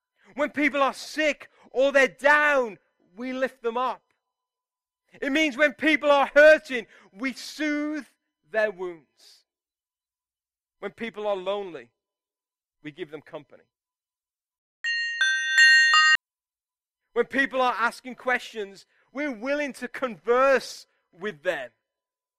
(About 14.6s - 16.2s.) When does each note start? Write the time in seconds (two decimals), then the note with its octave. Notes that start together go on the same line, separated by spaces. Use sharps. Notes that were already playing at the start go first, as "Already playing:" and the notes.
14.84 A#6 F7
15.21 G6
15.58 A#6 F7
15.94 D#6